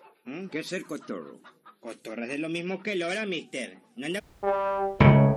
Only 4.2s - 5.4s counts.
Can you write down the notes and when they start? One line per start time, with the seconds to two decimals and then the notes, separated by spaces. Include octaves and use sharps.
4.43 G3
5.00 C#2 A2 C#3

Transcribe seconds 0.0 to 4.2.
¿Mm? ¿Qué es el cotorro? Cotorras es lo mismo que lora, mister. No anda